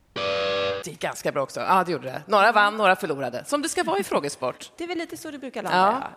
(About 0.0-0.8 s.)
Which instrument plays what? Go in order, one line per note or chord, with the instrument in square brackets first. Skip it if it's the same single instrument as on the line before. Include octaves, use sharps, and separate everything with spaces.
[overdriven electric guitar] B4 D5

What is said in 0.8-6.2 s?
det gick ganska bra också. Ja, det gjorde det. Några vann, några förlorade. Som det ska vara i frågesport. Det är väl lite så det brukar landa.